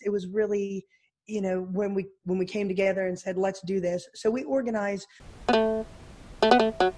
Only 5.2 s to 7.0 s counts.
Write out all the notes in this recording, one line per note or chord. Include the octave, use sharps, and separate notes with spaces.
B3
A3
A3
B3
A3
F#3